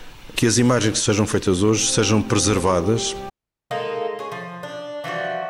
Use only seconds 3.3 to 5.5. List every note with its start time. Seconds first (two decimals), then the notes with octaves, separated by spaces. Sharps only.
3.71 G#3 A#3 D#4 A4
4.19 G#4 C#5
4.32 F3
4.63 D4
5.04 E3 F3 G3 F#4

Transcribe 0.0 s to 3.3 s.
que as imagens que sejam feitas hoje sejam preservadas,